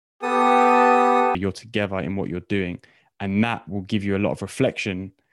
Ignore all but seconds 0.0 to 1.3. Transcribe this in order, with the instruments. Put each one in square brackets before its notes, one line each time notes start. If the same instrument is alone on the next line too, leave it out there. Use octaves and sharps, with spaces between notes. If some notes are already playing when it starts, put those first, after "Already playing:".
[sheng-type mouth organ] B3 A4 D#6 [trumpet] G4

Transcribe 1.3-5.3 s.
You're together in what you're doing. And that will give you a lot of reflection